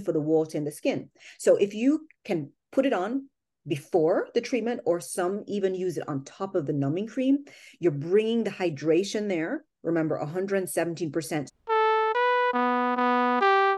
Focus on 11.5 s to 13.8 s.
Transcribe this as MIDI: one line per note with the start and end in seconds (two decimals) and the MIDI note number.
11.69 12.11 69
12.15 12.49 71
12.53 12.94 59
12.97 13.38 59
13.41 13.74 67